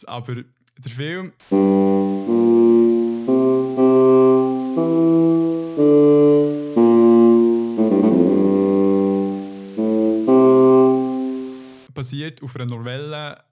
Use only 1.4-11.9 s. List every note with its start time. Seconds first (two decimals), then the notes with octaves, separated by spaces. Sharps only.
1.51 G2
2.27 A#2
3.27 C3
3.77 C3
4.76 E3
5.77 D3
6.76 A#2
7.77 A2
7.90 G2
8.02 A2
8.10 E2
8.15 F2
8.27 G2
9.77 A2
10.28 C3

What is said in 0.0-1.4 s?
Aber der Film